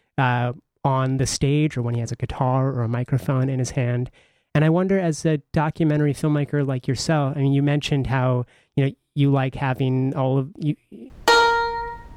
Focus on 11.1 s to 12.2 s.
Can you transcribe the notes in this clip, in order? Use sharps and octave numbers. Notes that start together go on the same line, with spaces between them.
A#4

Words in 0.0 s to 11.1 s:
uh, on the stage or when he has a guitar or a microphone in his hand. And I wonder, as a documentary filmmaker like yourself, I mean, you mentioned how, you know, you like having all of you.